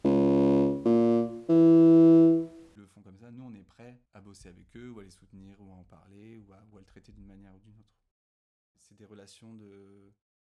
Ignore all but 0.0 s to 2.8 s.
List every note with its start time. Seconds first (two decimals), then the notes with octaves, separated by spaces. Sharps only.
0.05 C#2
0.85 A#2
1.49 E3